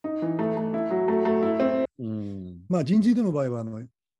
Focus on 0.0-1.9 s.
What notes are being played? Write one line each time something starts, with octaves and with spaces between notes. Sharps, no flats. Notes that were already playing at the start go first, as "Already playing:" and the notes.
D#4
E3
A3
A3
E4
F#3
A3
A3
E4
C4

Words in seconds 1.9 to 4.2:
ど。うん。まあ人事異動の場合はあの